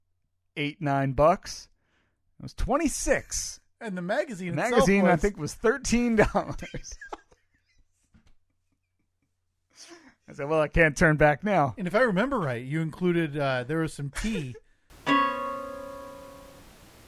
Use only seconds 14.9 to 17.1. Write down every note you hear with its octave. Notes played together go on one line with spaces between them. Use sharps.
B3 C#4 C5 C#5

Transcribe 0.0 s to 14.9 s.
eight, nine bucks. It was twenty six. and the magazine The magazine I think was thirteen dollars. I said, "Well, I can't turn back now." and if I remember right you included uh, there was some tea